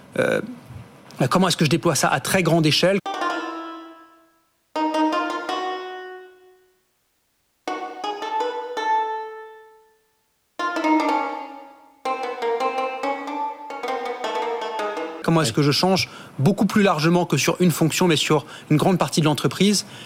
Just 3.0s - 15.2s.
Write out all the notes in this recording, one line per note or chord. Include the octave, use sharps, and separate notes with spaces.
G4
F#4
F4
E4
D#4
D#4
F4
F4
F#4
F#4
G#4
A4
B4
A4
F4
E4
D#4
D4
C#4
C4
B3
A#3
C4
C4
C#4
D4
C#4
B3
C4
B3
A3
B3
A#3
A3
G#3
E3